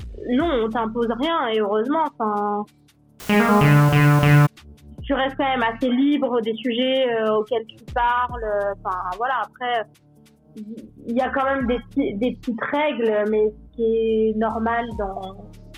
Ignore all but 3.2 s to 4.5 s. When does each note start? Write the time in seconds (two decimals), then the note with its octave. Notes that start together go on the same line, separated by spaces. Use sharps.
3.29 G#3
3.40 A#3
3.49 G#3
3.61 D3
3.93 D3
4.23 D3